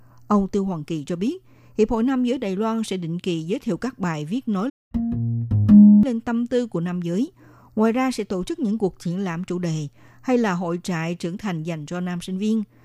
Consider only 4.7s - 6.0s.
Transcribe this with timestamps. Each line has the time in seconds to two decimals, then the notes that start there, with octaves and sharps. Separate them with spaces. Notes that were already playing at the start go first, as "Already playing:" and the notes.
4.94 A#3
5.12 A#2
5.51 G#2
5.69 G#3 D4